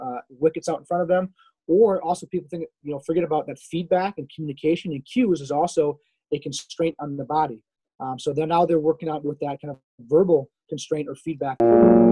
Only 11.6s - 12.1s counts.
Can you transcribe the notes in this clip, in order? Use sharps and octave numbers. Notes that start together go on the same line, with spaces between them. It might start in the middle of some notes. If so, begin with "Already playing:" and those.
Already playing: A#2 A#3
G#3
F#3